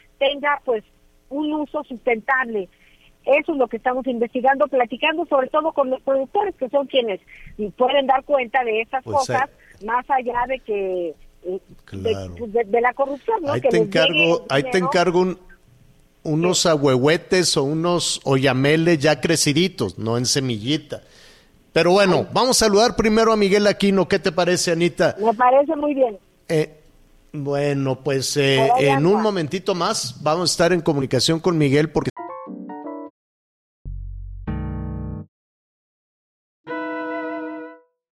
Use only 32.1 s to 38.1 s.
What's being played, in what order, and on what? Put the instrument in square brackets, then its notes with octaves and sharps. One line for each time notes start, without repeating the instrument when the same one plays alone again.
[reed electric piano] E4 F4 F5 A#5 B5
C5 A5 C6 C#6
F#3 G3 A#3 C4 D4
D4 A4 F#5 A#5
D4 E4 A#4 C#5 E5 B5
[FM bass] F#1
[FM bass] C2 [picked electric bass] G2 D#3 A3
[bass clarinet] D#4 [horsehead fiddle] B4 E5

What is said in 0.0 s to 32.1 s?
tenga pues un uso sustentable. Eso es lo que estamos investigando, platicando sobre todo con los productores, que son quienes pueden dar cuenta de esas Pues, cosas, más allá de que eh, de- Claro. de, de la corrupción, ¿no? Ahí Que te encargo, ahí te encargo un- unos ahuehuetes o unos oyameles ya creciditos, no en semillita. Pero bueno, vamos a saludar primero a Miguel Aquino. ¿Qué te parece, Anita? Me parece muy bien. Eh, bueno, pues eh, en un momentito más vamos a estar en comunicación con Miguel porque